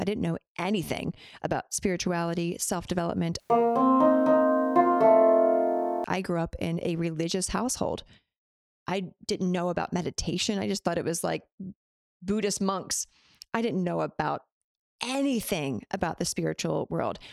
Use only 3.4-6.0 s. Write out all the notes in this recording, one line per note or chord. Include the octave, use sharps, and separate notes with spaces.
A#3
C4
D#4
D#4
F4
A3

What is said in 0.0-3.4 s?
I didn't know anything about spirituality, self development.